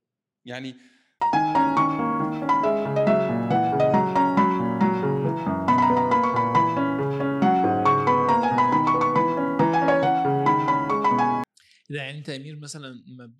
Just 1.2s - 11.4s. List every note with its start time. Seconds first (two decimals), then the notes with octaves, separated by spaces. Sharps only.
1.21 A#5
1.33 D#3 G#5
1.55 C#4 A#5
1.77 D#3 C#6
1.99 A#3
2.20 D#3
2.42 C#4
2.49 B5
2.63 G#3 E5
2.85 C#3
2.96 D#5
3.07 F#3 E5
3.29 A#2
3.50 E3 F#5
3.72 C#3
3.80 D#5
3.93 F#3 A#5
4.15 C#4 A#5
4.37 F#3 B5
4.59 A#2
4.81 F#3 A#5
5.03 C#3
5.24 E3
5.46 F#2
5.68 B2 B5
5.78 B5
5.82 A#5
5.90 B3
5.97 A#5
6.11 A#3 B5
6.23 C#6
6.33 A#2 B5
6.55 E3 B5
6.76 C#4
6.98 C#3
7.20 C#4
7.42 F#3 F#5
7.64 G#2
7.85 C#3 C#6
8.07 B3 B5
8.29 A#3 A#5
8.43 G#5
8.51 B2
8.58 B5
8.72 D#3 B5
8.87 C#6
8.94 B3
9.01 C#6
9.15 E3 B5
9.37 C#4
9.59 E3 A#5
9.74 G#5
9.82 C#4
9.88 C#5
10.03 E3 F#5
10.25 C#3
10.46 D#3 B5
10.68 C#4 B5
10.90 G#3 C#6
11.04 B5
11.11 B2
11.18 G#5